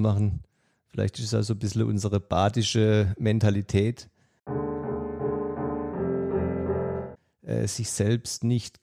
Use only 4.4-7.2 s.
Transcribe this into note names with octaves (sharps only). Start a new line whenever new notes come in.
D#2 D3 G#3
D#2 D3 G#3
D#2 D3 G#3
D#2 D3 G#3
F1 F2 C3 G3
F1 F2 C3 G3
F1 F2 C3 G3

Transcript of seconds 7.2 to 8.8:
äh, sich selbst nicht